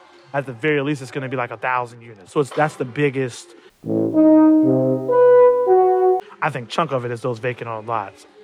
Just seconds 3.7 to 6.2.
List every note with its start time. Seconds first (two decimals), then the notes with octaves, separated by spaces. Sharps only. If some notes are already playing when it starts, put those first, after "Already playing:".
3.84 A1
4.14 D#4
4.63 C3
5.09 B4
5.67 F#4